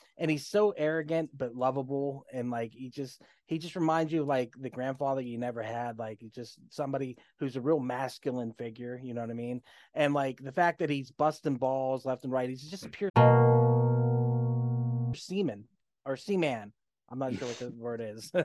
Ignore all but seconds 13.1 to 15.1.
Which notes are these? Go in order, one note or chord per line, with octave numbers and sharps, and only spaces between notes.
B2 A#3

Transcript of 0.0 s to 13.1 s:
and he's so arrogant but lovable and like he just he just reminds you of like the grandfather you never had, like he's just somebody who's a real masculine figure, you know what I mean? And like the fact that he's busting balls left and right, he's just a pure